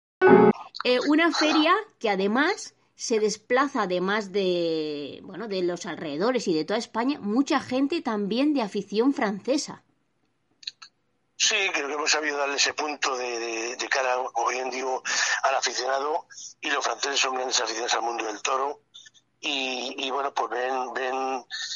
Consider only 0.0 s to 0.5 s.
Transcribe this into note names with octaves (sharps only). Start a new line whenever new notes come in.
F#4
C3 F#3 A3 G#4